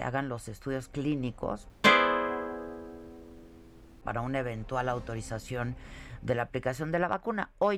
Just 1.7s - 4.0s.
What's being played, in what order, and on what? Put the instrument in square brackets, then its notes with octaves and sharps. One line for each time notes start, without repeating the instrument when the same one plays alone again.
[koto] B3 E4 G#4 C5 D5